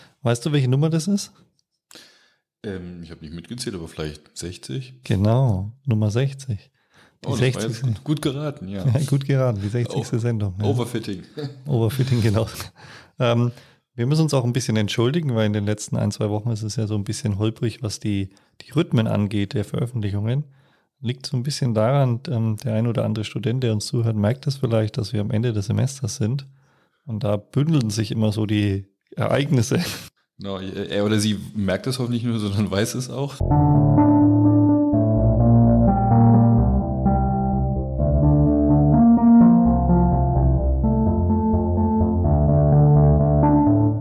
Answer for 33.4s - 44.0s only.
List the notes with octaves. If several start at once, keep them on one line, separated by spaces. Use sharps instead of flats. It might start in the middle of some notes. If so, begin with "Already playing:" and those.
Already playing: F1
D3
A2
D4
A2
D4
D4
A2
A#1
A#2
A#1
G3
A#2
G3
C2
C2
G3
C2
C2
C2
D2
D3
D2
D3
A#3
A#3
F3
C2
F3
C2
C2
C2
A3
F2
A3
F2
A3
F2
D2
D2
D3
D2
D2
D4
A2